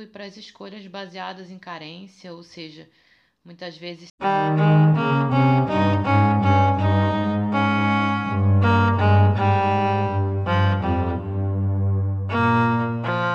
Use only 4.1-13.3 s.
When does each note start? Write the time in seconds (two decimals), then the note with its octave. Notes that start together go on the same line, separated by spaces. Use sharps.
4.21 D#3 G3
4.58 G#3
4.95 C#3 A#3
5.32 C3 C#4
5.68 G2 D#4
6.05 G#2 C#4
6.42 G2 C#4
6.79 G2 D#4
7.16 G#2
7.52 C#4
8.26 G2
8.62 A#3
9.00 G2 G#3
9.36 G#2 G3
10.10 G2
10.46 G2 F3
10.83 F2 G3
11.21 G2
12.30 A#2 A#3
13.04 F3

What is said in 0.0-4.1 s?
e para as escolhas baseadas em carência, ou seja, muitas vezes